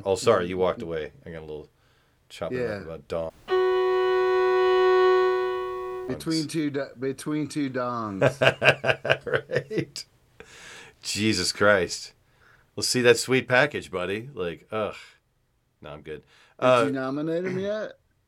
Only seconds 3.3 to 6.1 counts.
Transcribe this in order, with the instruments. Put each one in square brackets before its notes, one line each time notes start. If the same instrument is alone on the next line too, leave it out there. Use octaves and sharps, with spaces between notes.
[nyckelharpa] F#4 B4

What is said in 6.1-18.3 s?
between two do- between two dongs. right. Jesus Christ. Let's see that sweet package, buddy. Like, ugh. No, I'm good. Did Uh, you nominate him yet?